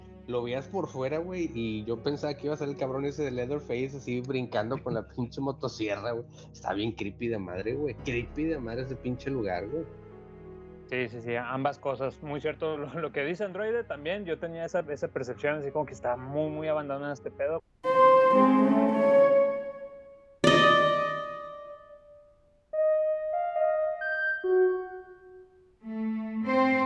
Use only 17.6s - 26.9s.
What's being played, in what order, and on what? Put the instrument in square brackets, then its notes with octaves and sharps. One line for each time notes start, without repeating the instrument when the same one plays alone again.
[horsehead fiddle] C5
G#3 C4
A3 C#4
C#5
[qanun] D5 D#5
[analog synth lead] D#5
F5
D#5
G6
F#4
[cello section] A3
C4 C5